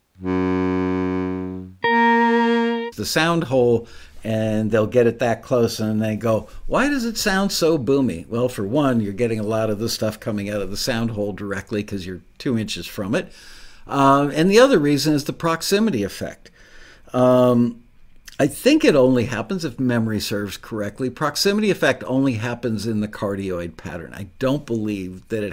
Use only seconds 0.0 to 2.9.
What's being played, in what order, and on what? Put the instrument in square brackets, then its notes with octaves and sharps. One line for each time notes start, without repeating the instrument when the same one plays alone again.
[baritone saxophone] F#2
[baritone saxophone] A#3 [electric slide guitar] A#4